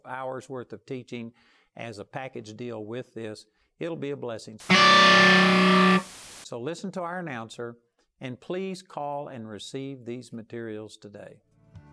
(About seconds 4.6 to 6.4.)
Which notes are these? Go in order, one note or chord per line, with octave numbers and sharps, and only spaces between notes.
F#3 D5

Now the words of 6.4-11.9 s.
So listen to our announcer and please call and receive these materials today.